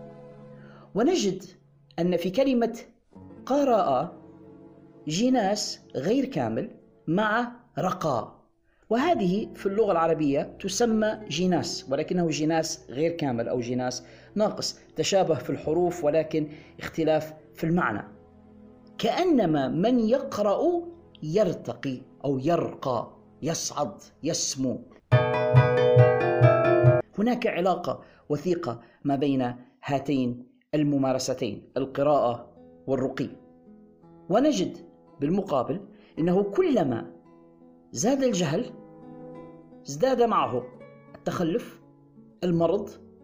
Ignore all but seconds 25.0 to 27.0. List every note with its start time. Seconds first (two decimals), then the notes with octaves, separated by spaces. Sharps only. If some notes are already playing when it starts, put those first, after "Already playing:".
25.12 B2 A4
25.33 B4
25.56 B2 B4
25.77 A4
25.98 B2 G4
26.20 F4
26.42 B2 E4
26.64 F4
26.86 B2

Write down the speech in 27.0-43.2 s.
هناك علاقة وثيقة ما بين هاتين الممارستين القراءة والرقي. ونجد بالمقابل إنه كلما زاد الجهل ازداد معه. التخلف المرض